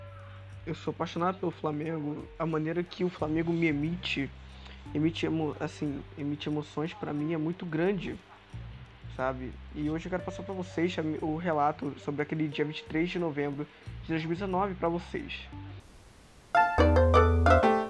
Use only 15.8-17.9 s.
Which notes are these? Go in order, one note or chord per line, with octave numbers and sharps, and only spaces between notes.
F5 A5
E2 D#4 B4 D5
C5
A4 B4 D#5 D6
D4 C5 E5 F5
A3 G4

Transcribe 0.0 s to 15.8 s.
eu sou apaixonado pelo Flamengo. A maneira que o Flamengo me emite, emite emo, assim, emite emoções para mim é muito grande, sabe? E hoje eu quero passar para vocês o relato sobre aquele dia 23 de novembro de 2019 para vocês.